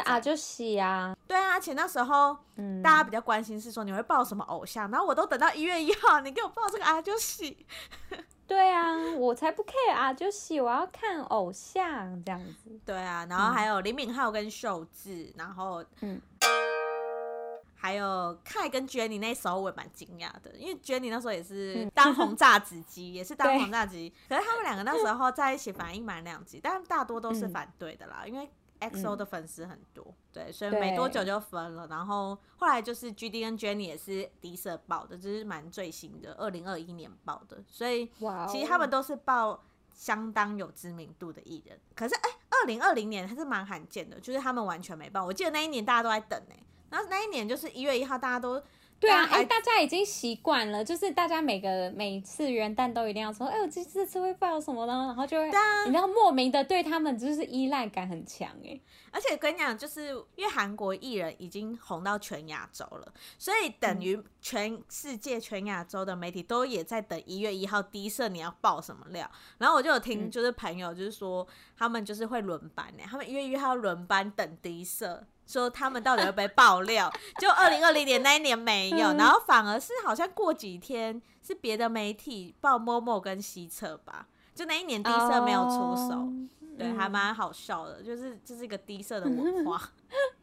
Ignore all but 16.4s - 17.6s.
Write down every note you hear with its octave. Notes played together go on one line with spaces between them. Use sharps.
A#3 D#5 G5